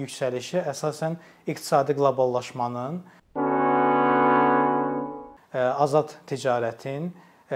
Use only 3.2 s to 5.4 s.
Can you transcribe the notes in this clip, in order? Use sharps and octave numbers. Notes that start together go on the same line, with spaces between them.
D3 B3 C#4 F#4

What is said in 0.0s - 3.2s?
yüksəlişi əsasən iqtisadi qloballaşmanın,